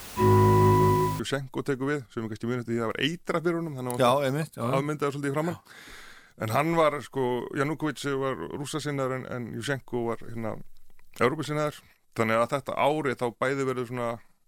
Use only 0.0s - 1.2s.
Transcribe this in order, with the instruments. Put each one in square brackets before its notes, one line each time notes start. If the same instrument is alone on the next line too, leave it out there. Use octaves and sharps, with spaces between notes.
[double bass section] G#1 [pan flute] F#4 [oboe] B5